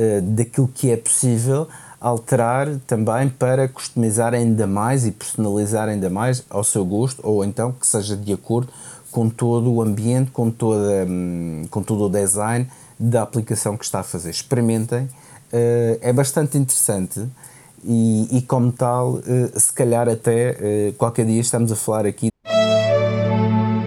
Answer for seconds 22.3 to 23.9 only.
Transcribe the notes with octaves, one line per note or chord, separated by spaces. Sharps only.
A2 F#3 A3 E5
D5
A4